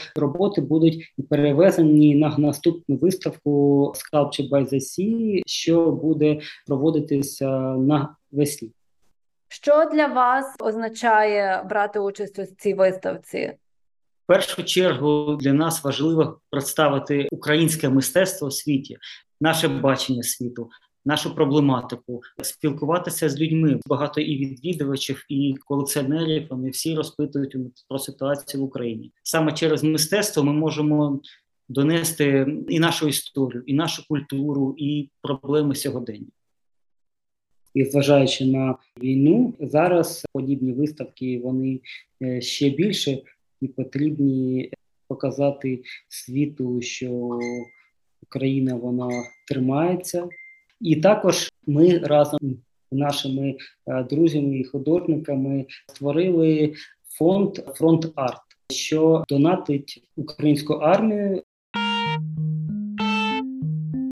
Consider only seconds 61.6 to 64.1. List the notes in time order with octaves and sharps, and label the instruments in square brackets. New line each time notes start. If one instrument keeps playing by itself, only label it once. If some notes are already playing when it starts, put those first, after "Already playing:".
[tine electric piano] G#3 [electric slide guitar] A#4
[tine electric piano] D#3
D#3
G#3
[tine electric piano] G#3 [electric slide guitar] A4
[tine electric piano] C4
D#3
C4